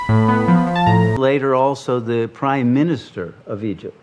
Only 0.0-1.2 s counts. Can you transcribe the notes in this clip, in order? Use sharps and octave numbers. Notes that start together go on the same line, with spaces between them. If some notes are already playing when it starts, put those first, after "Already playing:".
Already playing: B5
A2
B3
F3
F3
A5
A2 A#5